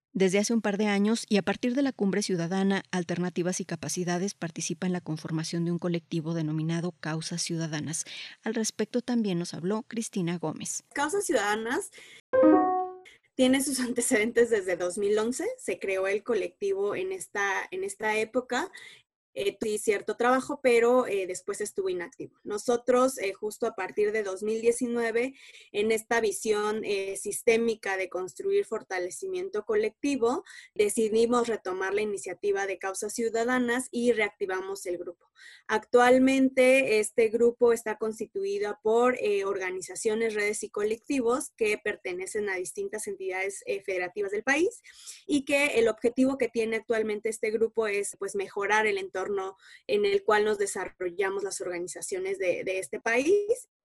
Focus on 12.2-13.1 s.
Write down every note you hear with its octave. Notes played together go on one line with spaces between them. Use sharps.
C5
D#4
F#4